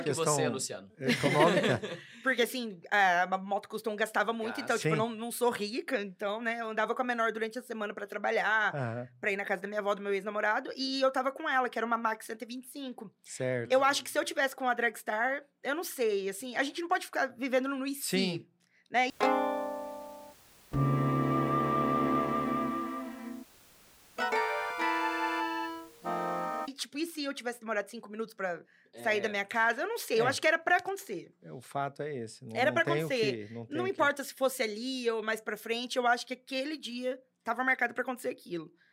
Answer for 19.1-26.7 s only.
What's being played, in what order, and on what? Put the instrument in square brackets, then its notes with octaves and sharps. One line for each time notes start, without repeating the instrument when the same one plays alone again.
[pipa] G#3 C4 D4
[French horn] D2 [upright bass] C#3 [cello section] A#3 C4 E4 [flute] D6
[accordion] A3 B4 [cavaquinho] E5 F#5 A#5
[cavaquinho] A4 A#5 [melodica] B4 F5 D6 [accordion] D5 G5
[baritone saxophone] E4 [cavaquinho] A#4 B5 [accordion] A5
[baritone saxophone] F3 [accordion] A3 A#3 [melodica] C4 D#4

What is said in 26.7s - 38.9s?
E tipo, e se eu tivesse demorado cinco minutos pra sair É. da minha casa? Eu não sei, eu É. acho que era pra acontecer. O fato é esse. Não, Era o acontecer. que- não Não que- importa se fosse ali ou mais pra frente, eu acho que aquele dia tava marcado pra acontecer aquilo.